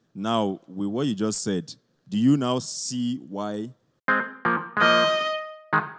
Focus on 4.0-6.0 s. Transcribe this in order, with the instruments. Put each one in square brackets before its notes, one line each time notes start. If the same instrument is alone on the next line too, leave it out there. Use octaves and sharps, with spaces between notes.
[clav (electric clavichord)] G#3 C4
F3 A#3
G#3
[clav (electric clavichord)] F3 A#3 [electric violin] D#5
[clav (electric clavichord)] D#3 G#3